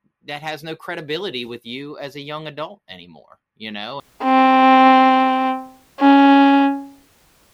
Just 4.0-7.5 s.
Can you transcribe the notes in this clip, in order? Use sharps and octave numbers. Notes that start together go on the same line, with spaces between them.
C4
C#4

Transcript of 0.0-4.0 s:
that has no credibility with you as a young adult anymore you know?